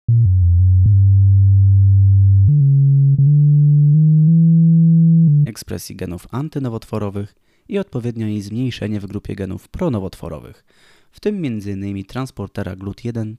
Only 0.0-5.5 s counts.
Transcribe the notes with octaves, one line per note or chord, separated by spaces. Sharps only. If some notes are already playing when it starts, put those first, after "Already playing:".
A#2
F#2
F2
F#2
G#2
G2
D3
C#3
C#3
D3
D#3
E3
D3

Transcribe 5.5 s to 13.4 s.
ekspresji genów antynowotworowych i odpowiednio jej zmniejszenie w grupie genów pronowotworowych, w tym m.in. transportera GLUT1